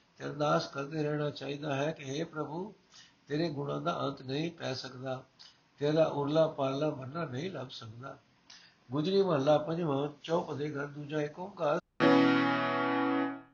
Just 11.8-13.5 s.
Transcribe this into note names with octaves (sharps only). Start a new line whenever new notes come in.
B2 E3 C#4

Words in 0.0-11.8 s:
ਤੇ ਅਰਦਾਸ ਕਰਦੇ ਰਹਿਣਾ ਚਾਹੀਦਾ ਹੈ ਕਿ हे ਪ੍ਰਭੂ ਤੇਰੇ ਗੁਣਾਂ ਦਾ ਅੰਤ ਨਹੀਂ ਪੈ ਸਕਦਾ, ਤੇਰਾ ਉਰਲਾ ਪਾਲਾ ਬੰਨਾ ਨਹੀਂ ਲੱਭ ਸਕਦਾ। ਗੁਜਰੀ ਮਹੱਲਾ ਪੰਜਵਾਂ ਚੌਪ ਦੇ ਘਰ ਦੂਜਾ ਏਕ ਓੰਕਾਰ